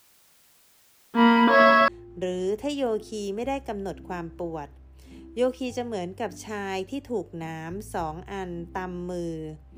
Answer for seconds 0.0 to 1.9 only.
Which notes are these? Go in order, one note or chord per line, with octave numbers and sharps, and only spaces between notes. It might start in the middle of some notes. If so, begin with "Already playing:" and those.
A#3 B5
C#5 E5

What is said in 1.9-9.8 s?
หรือถ้าโยคีไม่ได้กำหนดความปวดโยคีจะเหมือนกับชายที่ถูกน้ำสองอันตำมือ